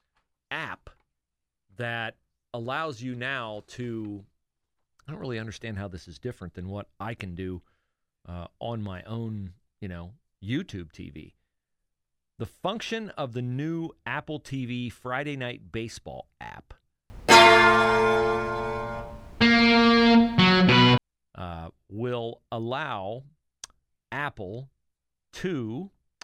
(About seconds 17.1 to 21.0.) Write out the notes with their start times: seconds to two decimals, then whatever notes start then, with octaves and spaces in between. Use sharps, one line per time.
17.29 A#2 A3 F4
19.41 A#3
20.39 F#3
20.68 B2 B4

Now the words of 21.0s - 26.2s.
uh, will allow Apple to